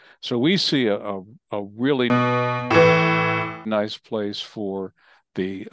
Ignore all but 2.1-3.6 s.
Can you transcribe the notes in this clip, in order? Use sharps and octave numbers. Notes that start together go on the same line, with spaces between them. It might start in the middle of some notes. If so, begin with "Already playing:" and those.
Already playing: B2
A2 E3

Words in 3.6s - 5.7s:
nice place for the